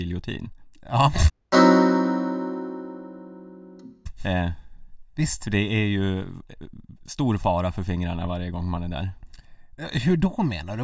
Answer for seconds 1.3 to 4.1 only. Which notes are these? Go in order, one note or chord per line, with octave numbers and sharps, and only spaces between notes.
F#3 C4 D#4 E4 F#4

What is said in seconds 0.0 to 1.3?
giljotin. Ja,